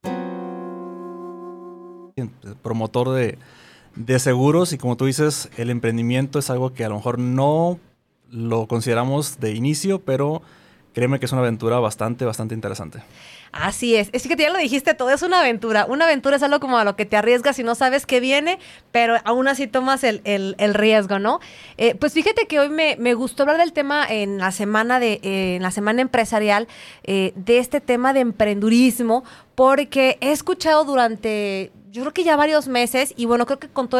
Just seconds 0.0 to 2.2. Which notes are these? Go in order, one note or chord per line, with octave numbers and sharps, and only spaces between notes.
F#3 B3 C4 F4